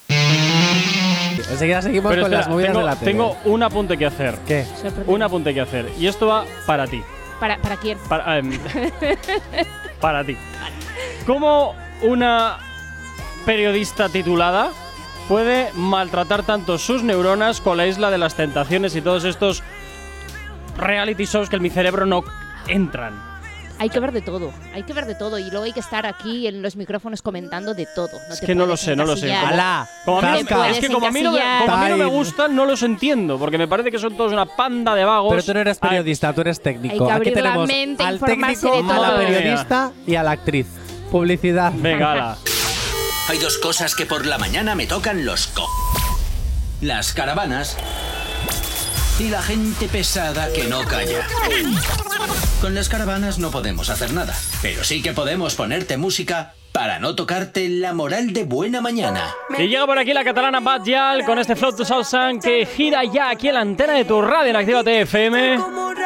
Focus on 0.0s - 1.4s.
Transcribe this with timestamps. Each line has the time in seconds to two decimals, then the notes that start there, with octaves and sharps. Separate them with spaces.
0.10 D3
0.29 D#3
0.48 E3
0.60 F3
0.73 F#3
0.86 G3
0.98 F#3
1.11 F3